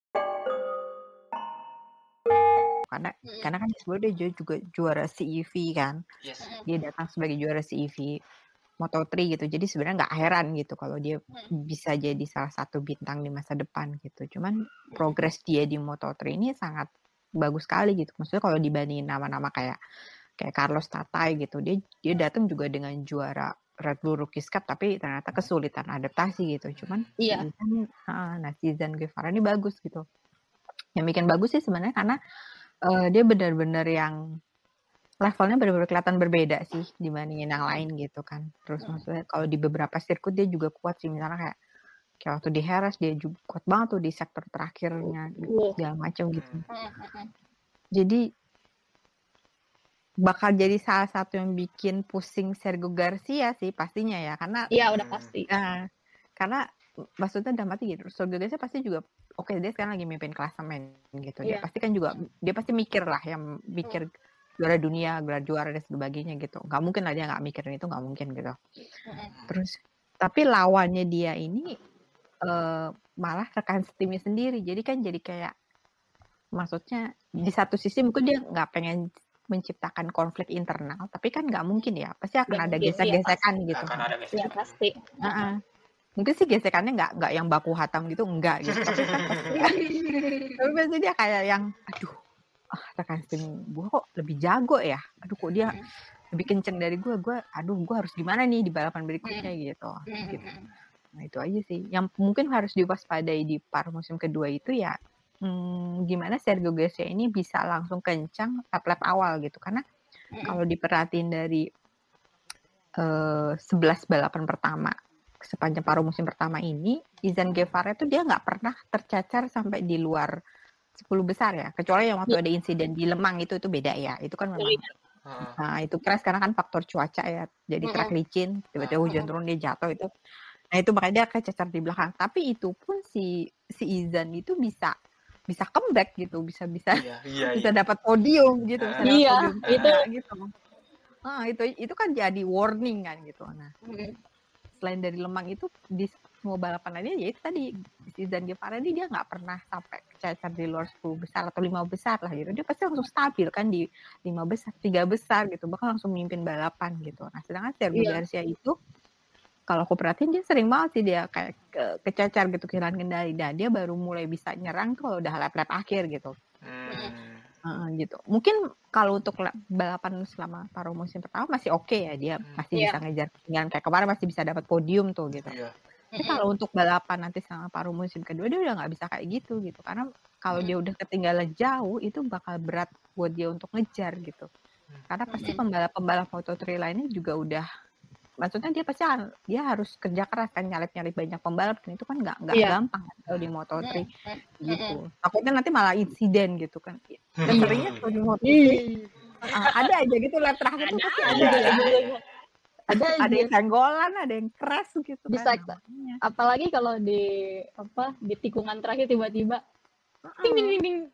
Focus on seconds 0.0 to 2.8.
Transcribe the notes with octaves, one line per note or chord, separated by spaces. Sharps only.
F#4 G#4 D5 G5 C6 C#6
C5 D#6
A#5 C6
A#4 G#5
G5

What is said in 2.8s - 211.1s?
Karena Mm. karena kan sebenarnya dia juga juara CEV kan. yes Dia datang sebagai juara CEV Moto3 gitu. Jadi sebenarnya nggak heran gitu kalau dia bisa jadi salah satu bintang di masa depan gitu. Cuman progres dia di Moto3 ini sangat bagus sekali gitu. Maksudnya kalau dibandingin nama-nama kayak kayak Carlos Tatai gitu, dia dia datang juga dengan juara Red Bull Rookies Cup tapi ternyata kesulitan adaptasi gitu. Cuman Iya. Izan, ah, nah Izan Guevara ini bagus gitu. Yang bikin bagus sih sebenarnya karena eh, dia benar-benar yang levelnya benar-benar kelihatan berbeda sih dibandingin yang lain gitu kan. Terus Hmm. maksudnya kalau di beberapa sirkuit dia juga kuat sih misalnya kayak kayak waktu di Harris dia juga kuat banget tuh di sektor terakhirnya Iya. segala macam gitu. Mm, mm, mm. Jadi bakal jadi salah satu yang bikin pusing Sergio Garcia sih pastinya ya karena iya udah Hmm. pasti Nah, karena maksudnya udah mati gitu. Sergio Garcia pasti juga oke dia sekarang lagi mimpin klasemen gitu. Dia Iya. pasti kan juga dia pasti mikir lah yang mikir juara dunia, gelar juara dan sebagainya gitu. Nggak mungkin lah dia nggak mikirin itu nggak mungkin gitu. Terus tapi lawannya dia ini eh, malah rekan timnya sendiri. Jadi kan jadi kayak maksudnya di satu sisi mungkin dia nggak pengen menciptakan konflik internal, tapi kan nggak mungkin ya. Pasti akan Nggak ada mungkin, iya, gesek-gesekan gitu. akan ada guys iya pasti Heeh. Mungkin sih gesekannya nggak nggak yang baku hatam gitu, enggak gitu. Tapi kan pasti, tapi pasti dia kayak yang, aduh, ah rekan tim gue kok lebih jago ya. Aduh kok dia lebih kenceng dari gue, gue, aduh gue harus gimana nih di balapan berikutnya gitu. Gitu. Nah itu aja sih. Yang mungkin harus diwaspadai di par musim kedua itu ya, hmm, gimana Sergio Garcia ini bisa langsung kencang lap-lap awal gitu. Karena kalau diperhatiin dari eh 11 balapan pertama sepanjang paruh musim pertama ini, Izan Guevara itu dia nggak pernah tercacar sampai di luar 10 besar ya. Kecuali yang waktu Iya. ada insiden di Lemang itu itu beda ya. Itu kan memang Iya. Heeh. nah itu keras karena kan faktor cuaca ya. Jadi track licin, tiba-tiba hujan turun dia jatuh itu. Nah itu makanya dia kecacar di belakang. Tapi itu pun si si Izan itu bisa bisa comeback gitu, bisa bisa iya iya bisa iya dapat podium gitu, bisa Iya, podium itu- Nah, gitu. Ah, itu itu kan jadi warning kan gitu. Nah, Mm. selain dari Lemang itu di mau balapan aja ya itu tadi Zidane Guevara ini dia nggak pernah sampai kececer di luar 10 besar atau lima besar lah gitu dia pasti langsung stabil kan di lima besar tiga besar gitu bahkan langsung mimpin balapan gitu nah sedangkan Sergio Iya. Garcia itu kalau aku perhatiin dia sering banget sih dia kayak ke, kececer gitu kehilangan kendali dan dia baru mulai bisa nyerang tuh kalau udah lap-lap akhir gitu Hmm. Heeh, gitu. Mungkin kalau untuk la- balapan selama paruh musim pertama masih oke ya dia Hmm. masih Iya. bisa ngejar ketinggalan kayak kemarin masih bisa dapat podium tuh gitu. Iya. Tapi kalau untuk balapan nanti selama paruh musim kedua dia udah nggak bisa kayak gitu gitu karena kalau Hmm. dia udah ketinggalan jauh itu bakal berat buat dia untuk ngejar gitu. Hmm. Karena pasti Hmm. pembalap-pembalap Moto3 lainnya juga udah maksudnya dia pasti akan- dia harus kerja keras kan nyalip-nyalip banyak pembalap dan itu kan nggak nggak Iya. gampang kan kalau di Moto3 Mm, gitu. Takutnya nanti malah insiden gitu kan. Dan seringnya kalau di Moto3 Ih, Ah, ada aja gitu lap terakhir ada pasti ada ada Iya. aja. ada ada ada yang senggolan, ada yang crash gitu Bisa, kan. namanya. apalagi kalau di apa di tikungan terakhir tiba-tiba ting ting ting ting